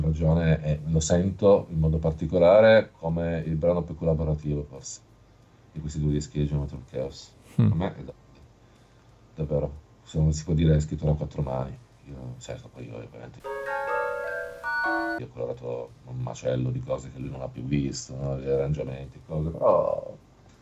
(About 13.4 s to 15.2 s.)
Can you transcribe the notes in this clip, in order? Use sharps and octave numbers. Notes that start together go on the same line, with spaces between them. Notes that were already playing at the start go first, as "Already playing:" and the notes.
G#4 C5 C#5 A#5
C#5 G#5 A5 F6 G6 G#6 A#6
B4 D5 A5 D6 D#6 F6
E5 G6
A#5 D6 F#6
E4 D5 F5 F#5 C#6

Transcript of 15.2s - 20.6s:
io ho colorato un macello di cose che lui non ha più visto, no? gli arrangiamenti, cose, però